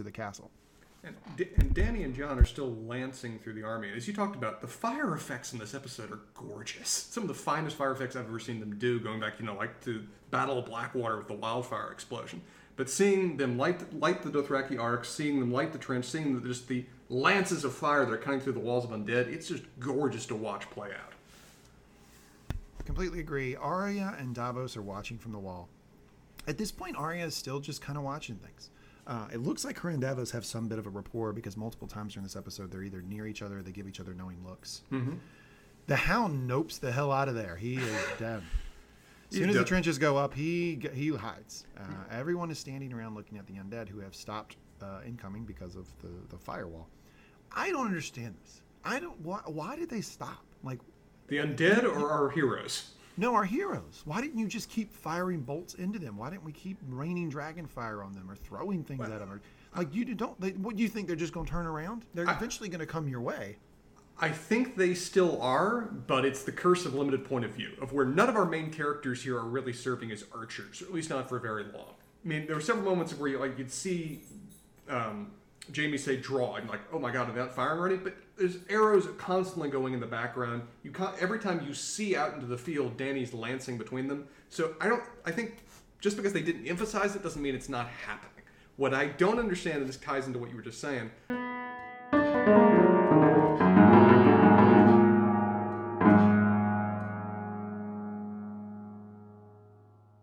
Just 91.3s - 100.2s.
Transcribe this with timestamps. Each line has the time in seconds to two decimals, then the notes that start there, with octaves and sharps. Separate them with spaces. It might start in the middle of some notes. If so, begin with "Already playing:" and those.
Already playing: B3
92.13 D4
92.34 B3
92.46 G#3
92.56 A#3
92.72 F3
92.78 F#3
93.11 D#3
93.22 D3
93.33 D#3
93.60 F#2
93.77 G#2
93.88 A#2
93.93 B2
94.09 B2
94.26 D3
94.42 G#2
94.58 B2
94.67 A#2
94.76 G#2
94.85 A#2
96.01 F#2
96.05 G#2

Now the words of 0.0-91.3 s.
the castle. And, D- and Dany and Jon are still lancing through the army. And as you talked about, the fire effects in this episode are gorgeous. Some of the finest fire effects I've ever seen them do, going back, you know, like to Battle of Blackwater with the wildfire explosion. But seeing them light light the Dothraki arakhs, seeing them light the trench, seeing the, just the lances of fire that are cutting through the walls of undead, it's just gorgeous to watch play out. Completely agree. Arya and Davos are watching from the wall. At this point, Arya is still just kind of watching things. Uh, it looks like her and Davos have some bit of a rapport because multiple times during this episode they're either near each other or they give each other knowing looks. The Hound nopes the hell out of there. He is dead. As soon as the trenches go up, he he hides. Uh, everyone is standing around looking at the undead who have stopped uh, incoming because of the, the firewall. I don't understand this. I don't. Why, why did they stop? Like, The undead or our heroes. no, our heroes. Why didn't you just keep firing bolts into them? Why didn't we keep raining dragon fire on them or throwing things at them? Or, like you don't. They, what do you think? They're just going to turn around? They're eventually going to come your way. I think they still are, but it's the curse of limited point of view, of where none of our main characters here are really serving as archers, or at least not for very long. I mean, there were several moments where you, like you'd see um, Jaime say "draw," and like, "Oh my god, are not firing already?" But there's arrows constantly going in the background. You can't, every time you see out into the field, Dany's lancing between them. So I don't. I think just because they didn't emphasize it doesn't mean it's not happening. What I don't understand, and this ties into what you were just saying,